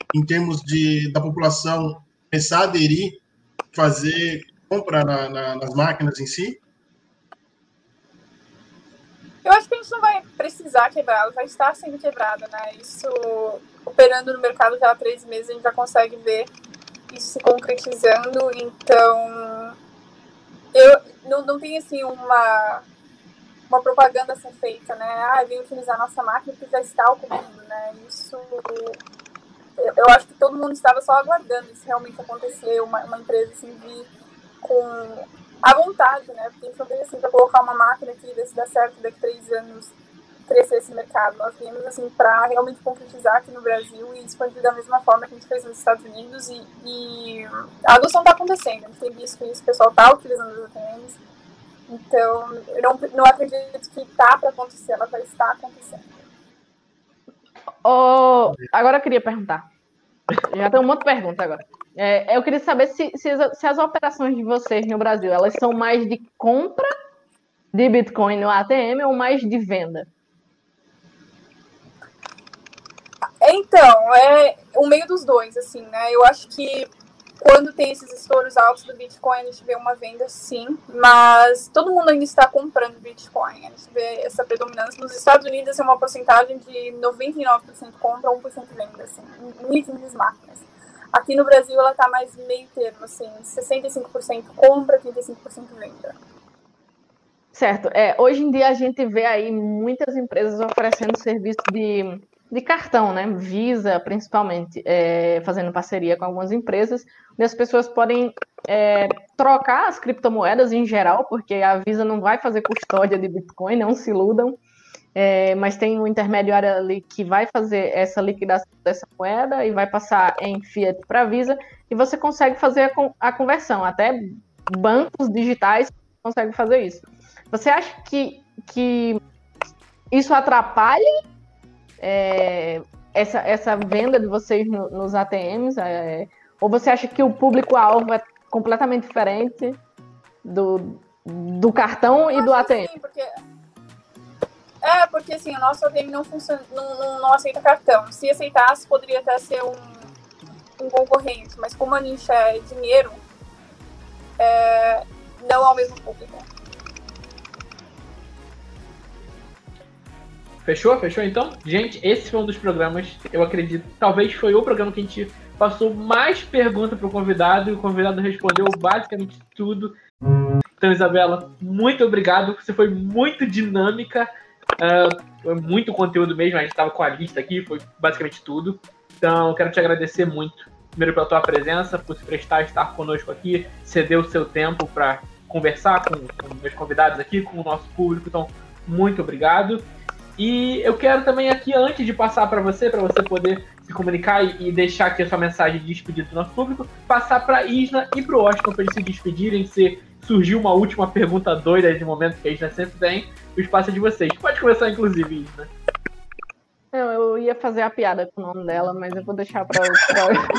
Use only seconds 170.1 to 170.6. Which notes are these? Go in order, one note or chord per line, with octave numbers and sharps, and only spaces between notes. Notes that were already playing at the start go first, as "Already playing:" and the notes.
C#3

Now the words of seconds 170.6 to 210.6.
Então, Isabela, muito obrigado. Você foi muito dinâmica. Uh, muito conteúdo mesmo, a gente estava com a lista aqui, foi basicamente tudo. Então, quero te agradecer muito, primeiro pela tua presença, por se prestar a estar conosco aqui, ceder o seu tempo para conversar com, com meus convidados aqui, com o nosso público. Então, muito obrigado. E eu quero também aqui, antes de passar para você, para você poder se comunicar e, deixar aqui a sua mensagem de despedida do nosso público, passar para Isna e para o Washington para eles se despedirem, se surgiu uma última pergunta doida de momento que a Isna sempre tem, o espaço é de vocês. Pode começar, inclusive, Isna. Não, eu ia fazer a piada com o nome dela, mas eu vou deixar para